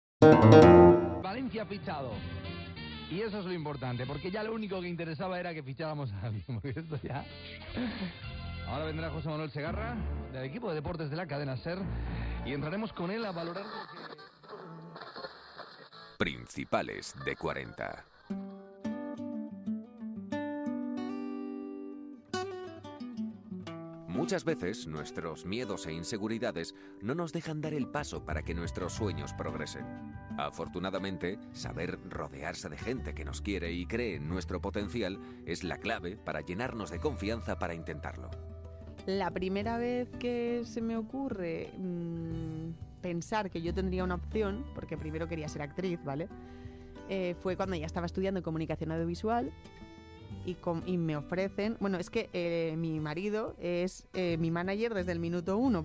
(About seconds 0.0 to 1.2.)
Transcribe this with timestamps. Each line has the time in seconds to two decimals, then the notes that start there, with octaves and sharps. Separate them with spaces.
0.22 D#3
0.32 E2
0.42 A2
0.52 D#3
0.62 F2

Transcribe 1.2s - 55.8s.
Valencia ha fichado. Y eso es lo importante, porque ya lo único que interesaba era que ficháramos a alguien, porque esto ya... Ahora vendrá José Manuel Segarra, del equipo de deportes de la cadena SER, y entraremos con él a valorar lo que... Principales de 40. Muchas veces nuestros miedos e inseguridades no nos dejan dar el paso para que nuestros sueños progresen. Afortunadamente, saber rodearse de gente que nos quiere y cree en nuestro potencial es la clave para llenarnos de confianza para intentarlo. La primera vez que se me ocurre mm, pensar que yo tendría una opción, porque primero quería ser actriz, ¿vale? Eh, fue cuando ya estaba estudiando comunicación audiovisual y, y me ofrecen, bueno, es que eh, mi marido es eh, mi manager desde el minuto uno,